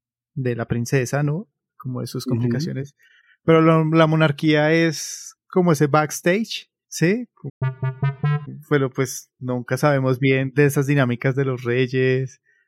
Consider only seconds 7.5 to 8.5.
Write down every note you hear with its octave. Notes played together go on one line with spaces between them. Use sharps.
C3
C3
C#3
D3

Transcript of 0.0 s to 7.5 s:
de la princesa, ¿no? Como de sus complicaciones. Uh -huh. Pero lo, la monarquía es como ese backstage Sí,